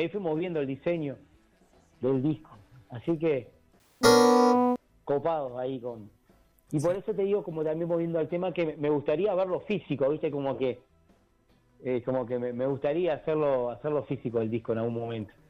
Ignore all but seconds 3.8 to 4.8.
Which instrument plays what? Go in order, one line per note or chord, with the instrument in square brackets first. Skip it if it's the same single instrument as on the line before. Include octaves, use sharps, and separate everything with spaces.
[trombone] B3 [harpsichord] C#4 D4 A#4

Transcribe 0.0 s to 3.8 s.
ahí fuimos viendo el diseño del disco. Así que